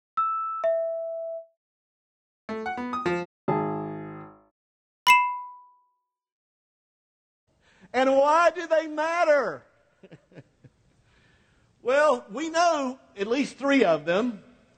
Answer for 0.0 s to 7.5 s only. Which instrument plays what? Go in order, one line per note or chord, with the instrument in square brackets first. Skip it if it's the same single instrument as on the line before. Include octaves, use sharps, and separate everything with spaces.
[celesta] E6
E5
[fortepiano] A3
F#5
B3
D#6
F3
G#1 G#4 A5
[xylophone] B5 C7 E7